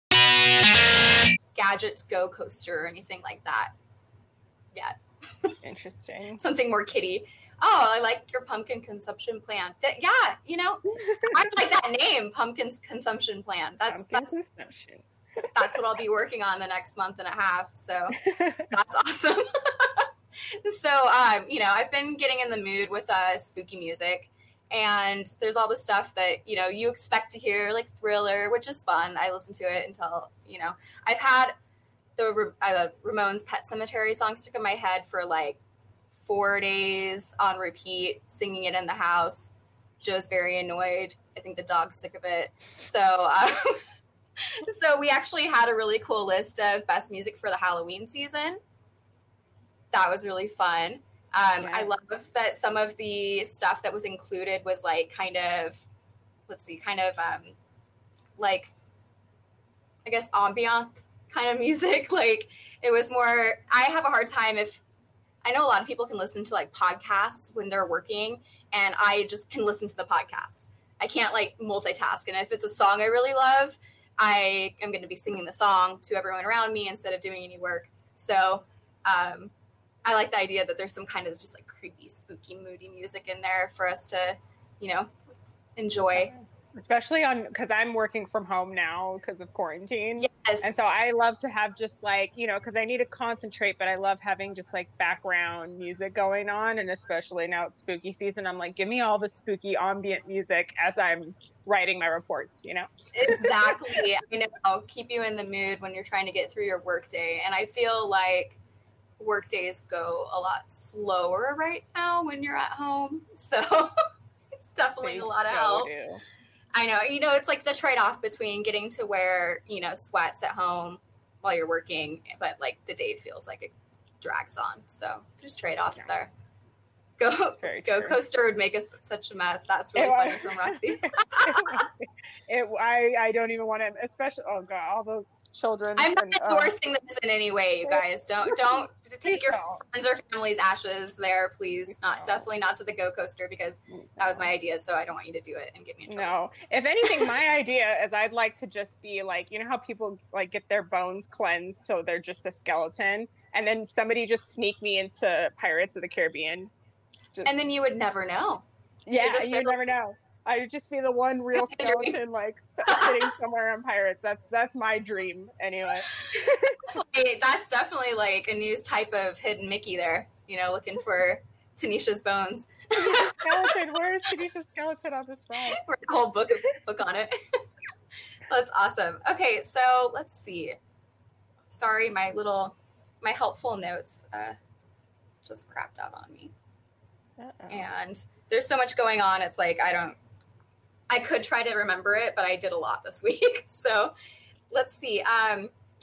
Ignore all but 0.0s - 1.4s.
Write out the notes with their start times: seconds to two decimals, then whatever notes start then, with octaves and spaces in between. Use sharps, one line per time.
0.12 F#4 B4
0.64 G#3
0.75 F2 A#3